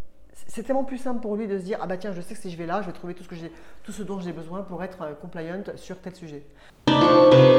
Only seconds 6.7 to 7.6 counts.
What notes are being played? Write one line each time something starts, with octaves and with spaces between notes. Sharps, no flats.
D4 D#4 B5
F3 C#6
C3 B4 C#6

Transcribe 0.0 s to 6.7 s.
c'est tellement plus simple pour lui de se dire ah bah tiens je sais que si je vais là je vais trouver tout ce dont j'ai besoin pour être euh, compliant sur tel sujet